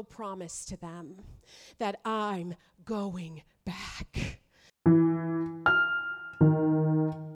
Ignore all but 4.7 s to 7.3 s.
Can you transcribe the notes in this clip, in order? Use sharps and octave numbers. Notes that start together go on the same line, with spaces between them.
E3
F6
D#3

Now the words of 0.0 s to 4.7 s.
promise to them that I'm going back.